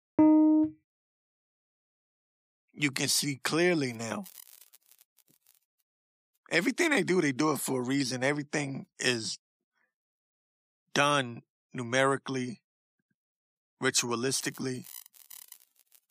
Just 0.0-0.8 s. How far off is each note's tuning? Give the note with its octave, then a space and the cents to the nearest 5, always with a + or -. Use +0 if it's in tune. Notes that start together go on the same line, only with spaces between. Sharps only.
D#4 -10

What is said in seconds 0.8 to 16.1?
You can see clearly now. Everything they do, they do it for a reason. Everything is done numerically ritualistically.